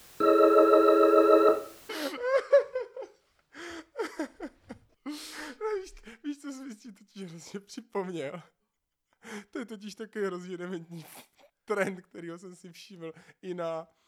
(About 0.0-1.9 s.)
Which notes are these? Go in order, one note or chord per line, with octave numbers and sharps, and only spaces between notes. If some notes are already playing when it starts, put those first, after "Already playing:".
E4 G#4 A4 C#5 D#5 E6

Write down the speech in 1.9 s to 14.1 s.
víš, víš, co mi tím totiž hrozně připomněl? To je totiž takový hrozně dementní trend, kterýho jsem si všiml i na